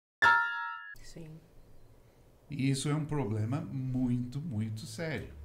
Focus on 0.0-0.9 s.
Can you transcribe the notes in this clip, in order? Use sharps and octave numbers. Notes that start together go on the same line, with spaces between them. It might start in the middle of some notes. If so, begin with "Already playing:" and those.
A#5 E6 F6 G#6 A6